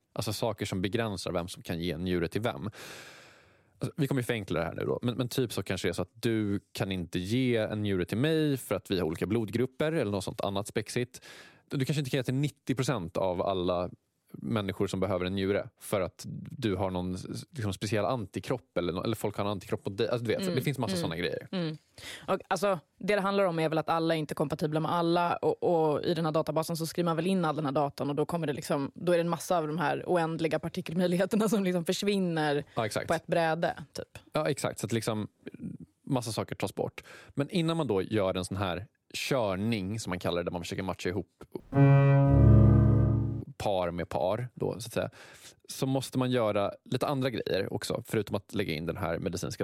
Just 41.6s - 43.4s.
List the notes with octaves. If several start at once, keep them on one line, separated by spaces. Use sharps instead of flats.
C#3
C#2 A2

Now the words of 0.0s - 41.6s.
Alltså saker som begränsar vem som kan ge en njure till vem. Alltså, vi kommer ju förenkla det här nu då, men, men typ så kanske det är så att du kan inte ge en njure till mig för att vi har olika blodgrupper eller något sånt annat spexigt. Du kanske inte kan ge till 90 procent av alla människor som behöver en njure för att du har någon liksom, speciell antikropp eller, eller folk har en antikropp mot dig. Alltså, du vet, Det finns massa såna grejer. Och, alltså, det det handlar om är väl att alla är inte kompatibla med alla och, och i den här databasen så skriver man väl in all den här datan och då, kommer det liksom, då är det en massa av de här oändliga partikelmöjligheterna som liksom försvinner Ja, på ett bräde. Typ. Ja, exakt. Så att liksom massa saker tas bort. Men innan man då gör en sån här körning, som man kallar det, där man försöker matcha ihop